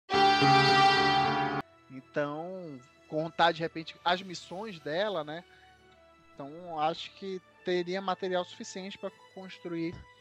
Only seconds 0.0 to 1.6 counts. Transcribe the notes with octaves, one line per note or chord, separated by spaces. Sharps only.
D2 G4
C#3
C#3
D2
D2